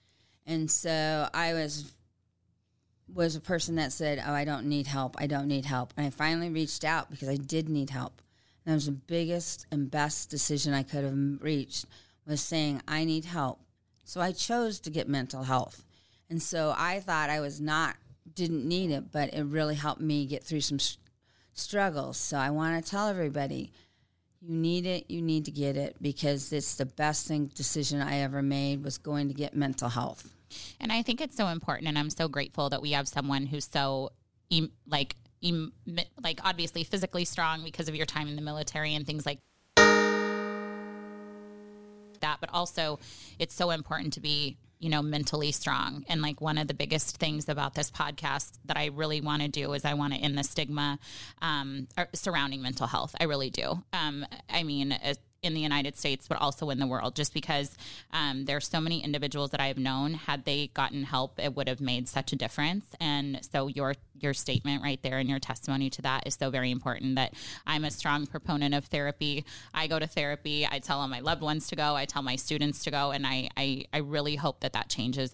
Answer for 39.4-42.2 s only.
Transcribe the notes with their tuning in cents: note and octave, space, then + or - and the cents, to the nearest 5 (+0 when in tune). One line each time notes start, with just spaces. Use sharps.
G#3 +0 D#4 -35 A#4 +5